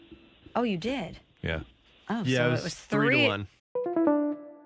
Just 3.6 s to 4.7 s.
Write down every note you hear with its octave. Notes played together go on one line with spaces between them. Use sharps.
B4
F4
E4
D4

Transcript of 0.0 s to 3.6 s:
Oh, you did. Yeah. Oh, Yeah, so it it was was, three to one.